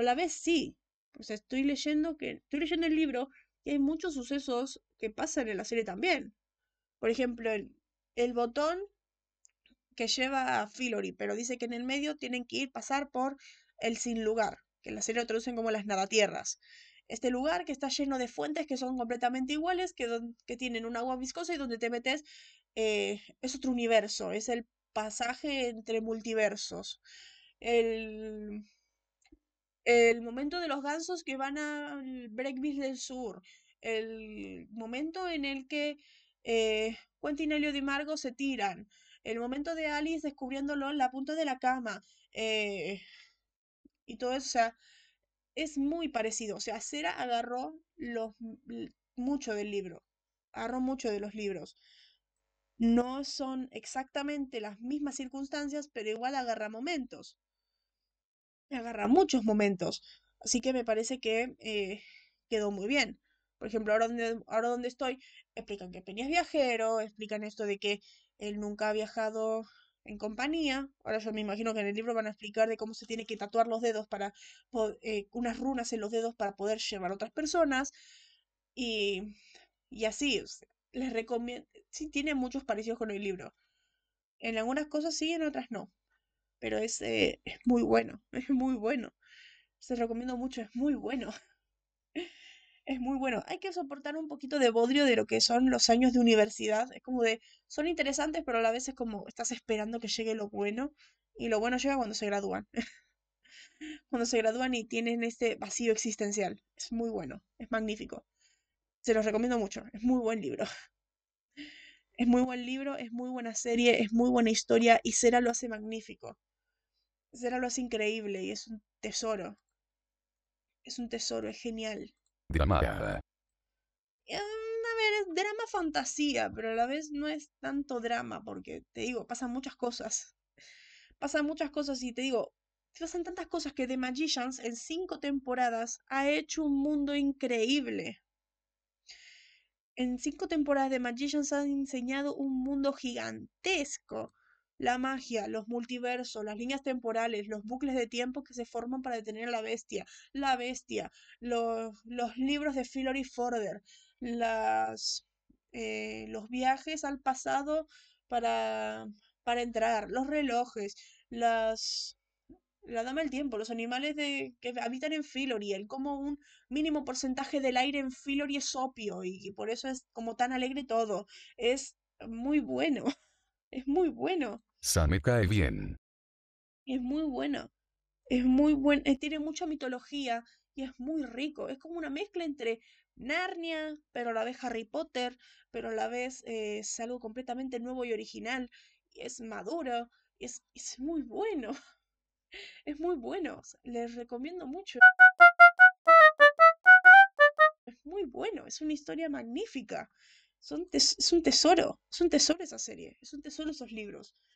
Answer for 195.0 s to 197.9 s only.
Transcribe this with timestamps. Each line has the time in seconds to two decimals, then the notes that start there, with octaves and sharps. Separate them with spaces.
195.01 F#5
195.20 F#5
195.41 F5
195.60 F5
195.80 F#5
196.08 E5
196.21 D#5
196.41 D5
196.60 E5
196.87 F#5
197.05 F#5
197.14 G5
197.40 D5
197.60 D#5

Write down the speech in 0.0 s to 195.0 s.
a la vez sí. O sea, estoy leyendo que estoy leyendo el libro y hay muchos sucesos que pasan en la serie también. Por ejemplo, el, el botón que lleva a Fillory, pero dice que en el medio tienen que ir pasar por el sin lugar, que en la serie lo traducen como las nadatierras. Este lugar que está lleno de fuentes que son completamente iguales, que, don- que tienen un agua viscosa y donde te metes eh, es otro universo, es el pasaje entre multiversos. El, el momento de los gansos que van al Breakbeat del Sur, el momento en el que eh, Quentin, Elliot y Margot se tiran, el momento de Alice descubriéndolo en la punta de la cama, eh, y todo eso, o sea, es muy parecido. O sea, Cera agarró los, mucho del libro, agarró mucho de los libros. No son exactamente las mismas circunstancias, pero igual agarra momentos agarra muchos momentos. Así que me parece que eh, quedó muy bien. Por ejemplo, ahora donde, ahora donde estoy, explican que Peña es viajero, explican esto de que él nunca ha viajado en compañía. Ahora yo me imagino que en el libro van a explicar de cómo se tiene que tatuar los dedos para, eh, unas runas en los dedos para poder llevar a otras personas. Y, y así, les recomiendo, sí tiene muchos parecidos con el libro. En algunas cosas sí, en otras no. Pero es, es muy bueno, es muy bueno. Se recomiendo mucho, es muy bueno. Es muy bueno. Hay que soportar un poquito de bodrio de lo que son los años de universidad. Es como de, son interesantes, pero a la vez es como estás esperando que llegue lo bueno. Y lo bueno llega cuando se gradúan. Cuando se gradúan y tienen este vacío existencial. Es muy bueno, es magnífico. Se los recomiendo mucho. Es muy buen libro. Es muy buen libro, es muy buena serie, es muy buena historia y Cera lo hace magnífico. Cera lo hace increíble y es un tesoro. Es un tesoro, es genial. Drama. Eh, a ver, es drama fantasía, pero a la vez no es tanto drama, porque te digo, pasan muchas cosas. Pasan muchas cosas y te digo, pasan tantas cosas que The Magicians en cinco temporadas ha hecho un mundo increíble. En cinco temporadas de Magicians han enseñado un mundo gigantesco. La magia, los multiversos, las líneas temporales, los bucles de tiempo que se forman para detener a la bestia, la bestia, los, libros de Fillory Forder, las, eh, los viajes al pasado para, para entrar, los relojes, las, la dama del tiempo, los animales de, que habitan en Fillory, el como un mínimo porcentaje del aire en Fillory es opio y, y por eso es como tan alegre todo. Es muy bueno, es muy bueno, Sam cae bien. es muy bueno, es muy bueno, tiene mucha mitología y es muy rico. Es como una mezcla entre Narnia, pero a la vez Harry Potter, pero a la vez eh, es algo completamente nuevo y original. Y es maduro, es, es muy bueno. Es muy bueno, les recomiendo mucho,